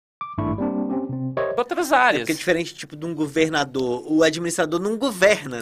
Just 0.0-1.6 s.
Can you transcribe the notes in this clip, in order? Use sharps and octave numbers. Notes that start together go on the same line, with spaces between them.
D6
G#1 G2 A3 D4 E4 C#6
G3 A#3 C4 D4
C4 C#4 G4
C3 C4
G4 A#4 C5 C#5 D#5 E5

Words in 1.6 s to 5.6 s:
outras áreas. É porque é diferente tipo de um governador, o administrador não governa,